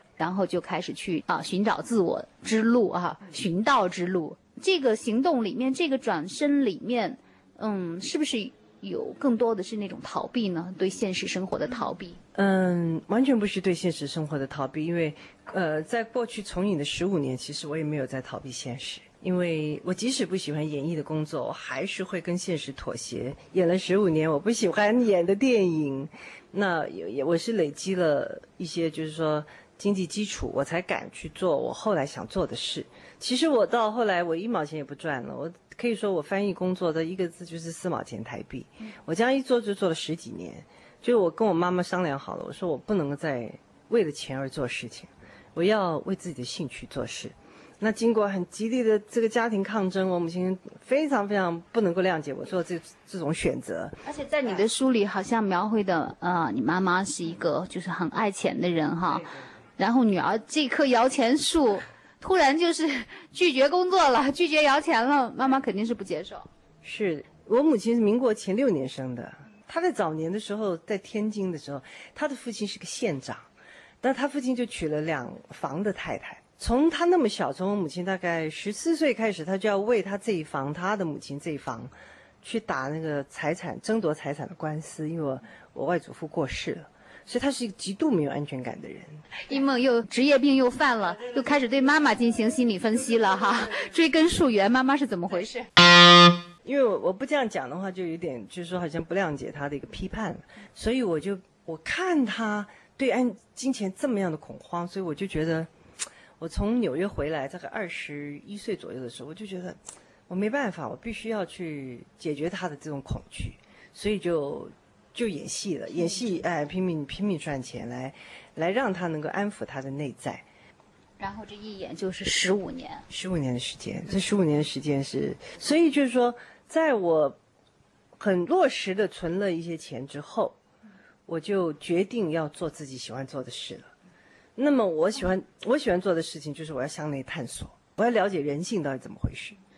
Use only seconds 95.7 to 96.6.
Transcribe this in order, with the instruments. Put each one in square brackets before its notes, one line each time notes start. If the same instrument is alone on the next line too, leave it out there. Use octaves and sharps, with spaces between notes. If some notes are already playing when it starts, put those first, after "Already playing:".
[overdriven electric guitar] F3